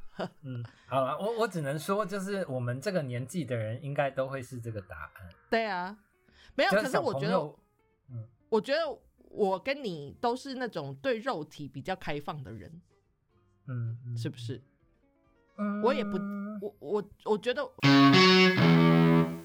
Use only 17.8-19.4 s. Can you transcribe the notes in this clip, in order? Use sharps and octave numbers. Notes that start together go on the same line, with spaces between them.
C#3
F#3
B1 E2